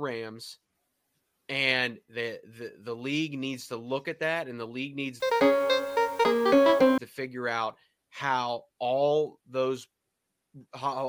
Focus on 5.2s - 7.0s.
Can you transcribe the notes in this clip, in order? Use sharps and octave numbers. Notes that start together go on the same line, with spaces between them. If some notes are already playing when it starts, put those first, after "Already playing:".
C5
A#4
C#4 G#4
C5
A#4
A#4
A#3 G#4
G4
C#4
E4
C4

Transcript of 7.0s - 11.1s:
to figure out how all those how